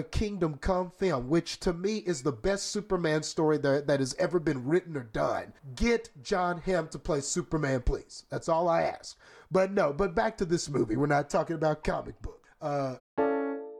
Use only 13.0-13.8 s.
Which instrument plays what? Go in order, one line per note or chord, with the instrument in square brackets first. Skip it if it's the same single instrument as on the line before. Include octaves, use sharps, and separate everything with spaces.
[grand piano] C#4 [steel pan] E4 A4 D5 F5 A5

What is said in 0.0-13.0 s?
Kingdom Come film, which to me is the best Superman story that, that has ever been written or done, get Jon Hamm to play Superman, please. That's all I ask. But no, but back to this movie. We're not talking about comic book. Uh,